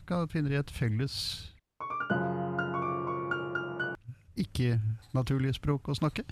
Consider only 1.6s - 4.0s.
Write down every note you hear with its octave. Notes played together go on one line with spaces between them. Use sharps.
C#6
D6
F6
F#2 C#3 F3 F#6
F6
C#6
D6
C#6
F6
F6
F#6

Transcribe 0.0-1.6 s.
Kan finne de et felles